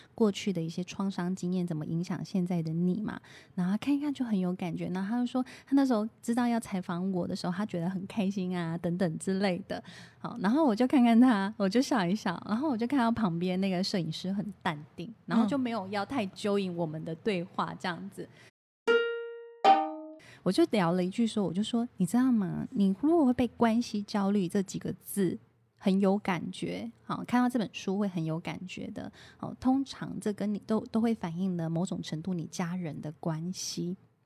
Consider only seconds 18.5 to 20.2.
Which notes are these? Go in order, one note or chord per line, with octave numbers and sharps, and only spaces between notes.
A#4
D4 D#4 G5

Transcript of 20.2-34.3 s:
我就聊了一句说，我就说，你知道吗？你如果会被关系焦虑这几个字。很有感觉，好，看到这本书会很有感觉的，好，通常这跟你都都会反映了某种程度你家人的关系，